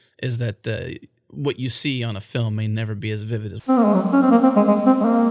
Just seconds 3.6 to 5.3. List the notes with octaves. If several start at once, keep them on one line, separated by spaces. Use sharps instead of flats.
C4
A#3
G#3
F#3
C#4
C4
A#3
C4
G#3
G#3
C4
G#3
A#3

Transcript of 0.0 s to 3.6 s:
is that uh, what you see on a film may never be as vivid as